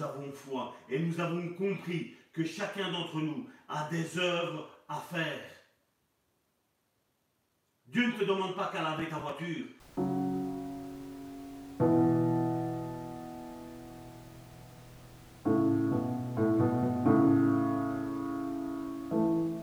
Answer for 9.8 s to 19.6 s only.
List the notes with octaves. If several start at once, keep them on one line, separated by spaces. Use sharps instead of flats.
C#3 F#3
B2 E3
A2 C#3
B2
A2
B2
B2
A2 C#3
E3 A3